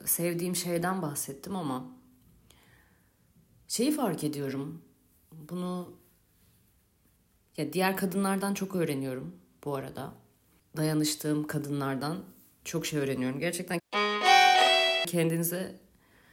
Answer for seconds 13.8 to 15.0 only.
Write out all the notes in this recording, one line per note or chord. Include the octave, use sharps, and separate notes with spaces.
G#3
F#4 G5
E5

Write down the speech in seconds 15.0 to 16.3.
kendinize